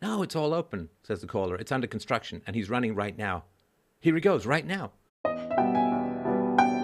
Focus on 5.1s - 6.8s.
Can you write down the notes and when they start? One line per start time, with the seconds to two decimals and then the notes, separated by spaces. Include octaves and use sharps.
5.24 E2 D#5
5.51 E5
5.57 B2 G3 B3 G5
5.75 G#5
5.92 E2
6.25 B2 G3 B3
6.58 G5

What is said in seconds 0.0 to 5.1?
No, it's all open, says the caller. It's under construction, and he's running right now. Here he goes, right now.